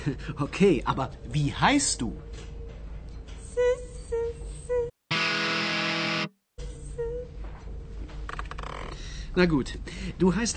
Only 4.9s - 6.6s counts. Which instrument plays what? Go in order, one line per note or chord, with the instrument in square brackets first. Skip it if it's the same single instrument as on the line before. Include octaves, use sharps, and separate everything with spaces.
[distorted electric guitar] E3 G#3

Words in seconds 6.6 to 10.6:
Na gut, du heißt